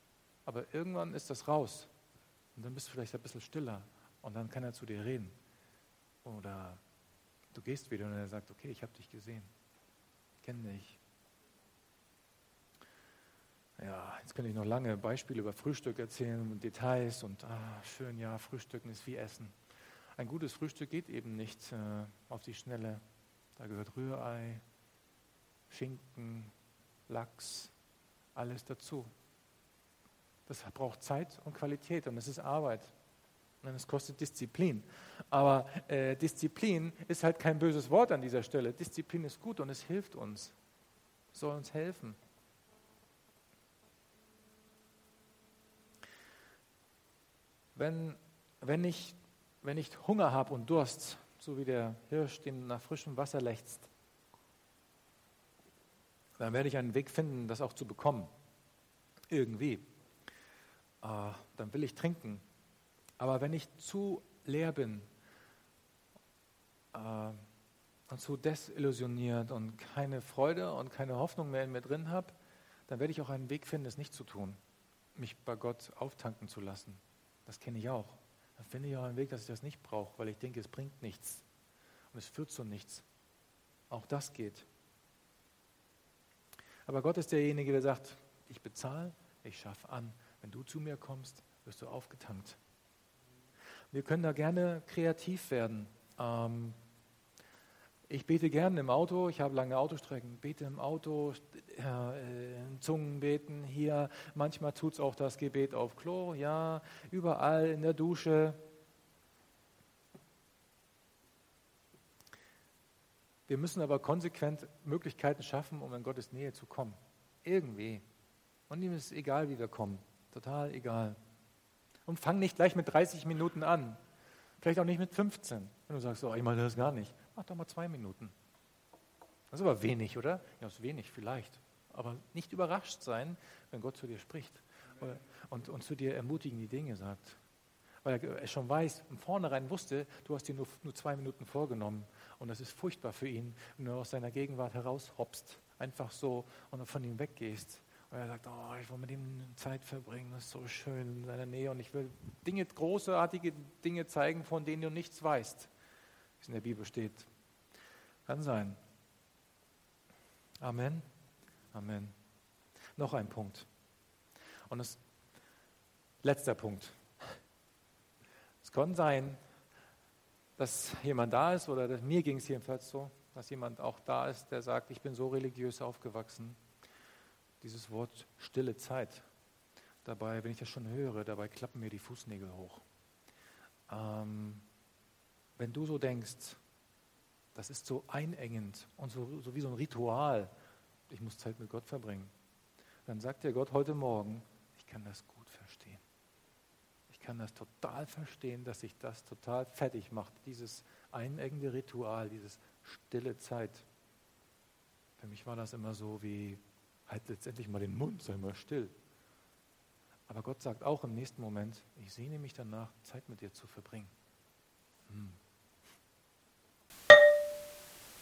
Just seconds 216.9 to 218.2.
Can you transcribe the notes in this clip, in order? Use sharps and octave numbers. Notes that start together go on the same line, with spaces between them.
D5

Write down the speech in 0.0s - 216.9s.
Aber irgendwann ist das raus. Und dann bist du vielleicht ein bisschen stiller. Und dann kann er zu dir reden. Oder du gehst wieder und er sagt, okay, ich habe dich gesehen. Ich kenne dich. Ja, jetzt könnte ich noch lange Beispiele über Frühstück erzählen und Details und ah, schön, ja, Frühstücken ist wie Essen. Ein gutes Frühstück geht eben nicht äh, auf die Schnelle. Da gehört Rührei, Schinken, Lachs, alles dazu. Das braucht Zeit und Qualität und es ist Arbeit. Und es kostet Disziplin. Aber äh, Disziplin ist halt kein böses Wort an dieser Stelle. Disziplin ist gut und es hilft uns, soll uns helfen. Wenn, wenn, ich, wenn ich Hunger habe und Durst, so wie der Hirsch, den nach frischem Wasser lechzt, dann werde ich einen Weg finden, das auch zu bekommen. Irgendwie. Äh, dann will ich trinken. Aber wenn ich zu leer bin äh, und zu desillusioniert und keine Freude und keine Hoffnung mehr in mir drin habe, dann werde ich auch einen Weg finden, es nicht zu tun, mich bei Gott auftanken zu lassen. Das kenne ich auch. Dann finde ich auch einen Weg, dass ich das nicht brauche, weil ich denke, es bringt nichts. Und es führt zu nichts. Auch das geht. Aber Gott ist derjenige, der sagt, ich bezahle, ich schaffe an. Wenn du zu mir kommst, wirst du aufgetankt. Wir können da gerne kreativ werden. Ähm, ich bete gerne im Auto, ich habe lange Autostrecken, bete im Auto, äh, in Zungen beten, hier, manchmal tut es auch das Gebet auf Klo, ja, überall in der Dusche. Wir müssen aber konsequent Möglichkeiten schaffen, um in Gottes Nähe zu kommen. Irgendwie. Und ihm ist egal, wie wir kommen. Total egal. Und fang nicht gleich mit 30 Minuten an. Vielleicht auch nicht mit 15. Wenn du sagst, oh, ich mache das gar nicht. Mach doch mal zwei Minuten. Das ist aber wenig, oder? Ja, das ist wenig vielleicht. Aber nicht überrascht sein, wenn Gott zu dir spricht und, und zu dir ermutigende Dinge sagt. Weil er schon weiß, im Vornherein wusste, du hast dir nur, nur zwei Minuten vorgenommen. Und das ist furchtbar für ihn, wenn du aus seiner Gegenwart heraushoppst, einfach so und von ihm weggehst. Und er sagt, oh, ich will mit ihm Zeit verbringen, das ist so schön in seiner Nähe und ich will Dinge, großartige Dinge zeigen, von denen du nichts weißt wie es in der Bibel steht. Kann sein. Amen. Amen. Noch ein Punkt. Und das letzter Punkt. Es kann sein, dass jemand da ist, oder dass, mir ging es jedenfalls so, dass jemand auch da ist, der sagt, ich bin so religiös aufgewachsen. Dieses Wort stille Zeit. Dabei, wenn ich das schon höre, dabei klappen mir die Fußnägel hoch. Ähm, wenn du so denkst, das ist so einengend und so, so wie so ein Ritual, ich muss Zeit mit Gott verbringen, dann sagt dir Gott heute Morgen, ich kann das gut verstehen. Ich kann das total verstehen, dass sich das total fertig macht, dieses einengende Ritual, dieses stille Zeit. Für mich war das immer so wie, halt letztendlich mal den Mund, sei mal still. Aber Gott sagt auch im nächsten Moment, ich sehne mich danach, Zeit mit dir zu verbringen. Hm.